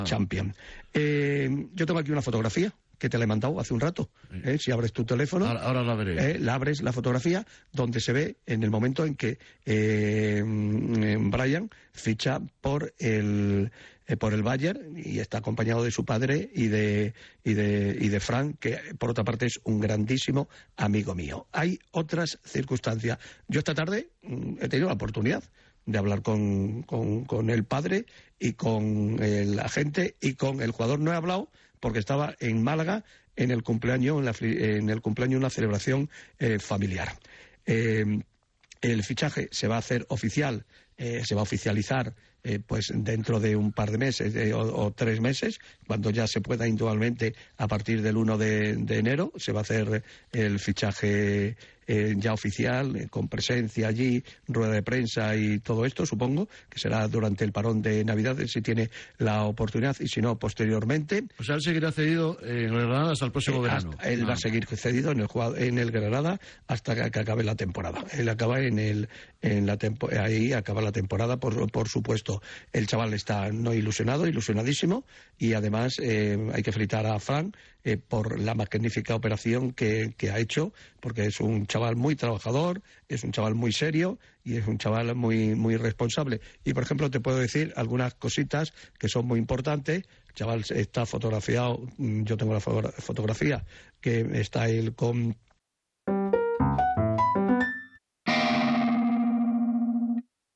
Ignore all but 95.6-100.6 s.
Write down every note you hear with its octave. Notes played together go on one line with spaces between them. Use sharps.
G3
A#4
C#2
F#5
A2
B5
G3
B3
A6
A#3 B3 D#5 F5 G5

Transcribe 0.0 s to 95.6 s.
Champions. Yo tengo aquí una fotografía que te la he mandado hace un rato. eh, si abres tu teléfono, Ahora, ahora la veré. eh, la abres la fotografía donde se ve en el momento en que eh, Brian ficha por el eh, por el Bayern y está acompañado de su padre y de y de y de Frank que por otra parte es un grandísimo amigo mío. Hay otras circunstancias. Yo esta tarde mm, he tenido la oportunidad de hablar con, con, el padre y con el agente y con el jugador. No he hablado porque estaba en Málaga en el cumpleaños, en, la en el cumpleaños una celebración eh, familiar. Eh, el fichaje se va a hacer oficial, eh, se va a oficializar eh, pues dentro de un par de meses eh, o, o tres meses, cuando ya se pueda individualmente a partir del 1 de, de enero, se va a hacer el fichaje eh, ya oficial, eh, con presencia allí, rueda de prensa y todo esto, supongo, que será durante el parón de Navidad, si tiene la oportunidad y si no, posteriormente. O sea, él seguirá cedido en el Granada hasta el próximo Eh, verano. hasta- él Ah. va a seguir cedido en el en el Granada hasta que, que acabe la temporada. Él acaba en el en la tempo- ahí acaba la temporada, por, por supuesto. El chaval está no ilusionado, ilusionadísimo, y además eh, hay que felicitar a Frank eh, por la magnífica operación que, que ha hecho, porque es un chaval muy trabajador, es un chaval muy serio y es un chaval muy, muy responsable. Y, por ejemplo, te puedo decir algunas cositas que son muy importantes. El chaval está fotografiado, mm, yo tengo la fotogra- fotografía, que está él con